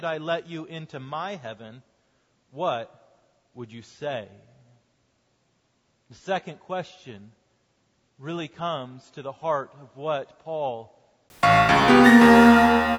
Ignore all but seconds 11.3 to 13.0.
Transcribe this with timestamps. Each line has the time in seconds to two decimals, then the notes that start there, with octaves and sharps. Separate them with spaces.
11.43 A1 F5 C#6
11.69 C#2
11.88 B3 G4
12.05 A#3 A6 A#6
12.21 D#2